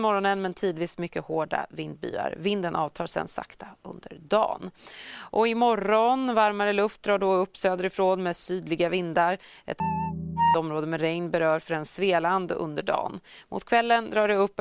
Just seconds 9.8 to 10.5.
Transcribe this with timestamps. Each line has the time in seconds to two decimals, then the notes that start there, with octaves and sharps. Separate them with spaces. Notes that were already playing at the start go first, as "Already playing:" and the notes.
Already playing: E2 G3 A5
10.38 A#5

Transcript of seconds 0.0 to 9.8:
morgonen men tidvis mycket hårda vindbyar. Vinden avtar sen sakta under dagen. Och imorgon morgon. Varmare luft drar då upp söderifrån med sydliga vindar. Ett